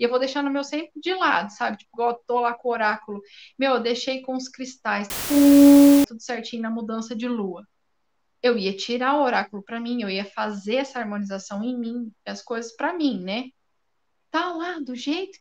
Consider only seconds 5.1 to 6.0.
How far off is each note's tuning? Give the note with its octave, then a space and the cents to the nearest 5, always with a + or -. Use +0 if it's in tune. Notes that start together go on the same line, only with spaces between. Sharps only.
C#4 +35